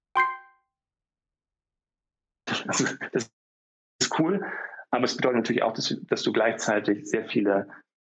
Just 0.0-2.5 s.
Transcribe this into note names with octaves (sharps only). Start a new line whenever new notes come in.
G5 C6 G6 C7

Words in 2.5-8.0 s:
also das ist cool, aber es bedeutet natürlich auch, dass, dass du gleichzeitig sehr viele